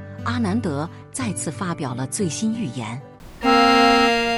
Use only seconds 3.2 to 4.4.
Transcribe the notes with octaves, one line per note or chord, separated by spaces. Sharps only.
A#3 C4 F5